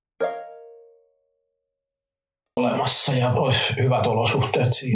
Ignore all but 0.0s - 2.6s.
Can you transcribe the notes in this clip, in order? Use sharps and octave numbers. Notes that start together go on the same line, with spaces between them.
A#4 C#5 D#5 F5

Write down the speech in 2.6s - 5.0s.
olemassa ja olisi hyvät olosuhteet siihen.